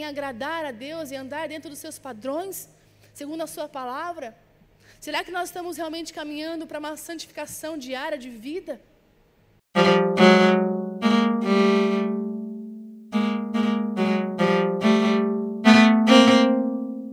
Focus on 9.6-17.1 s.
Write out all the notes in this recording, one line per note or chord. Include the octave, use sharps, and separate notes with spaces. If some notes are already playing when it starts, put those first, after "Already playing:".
F3 G3
F#3 G#3
G#3 A#3
G3 A3
G#3 A#3
G#3 A#3
F#3 G#3
F3 G3
G3 A3
A3 B3
A#3 C4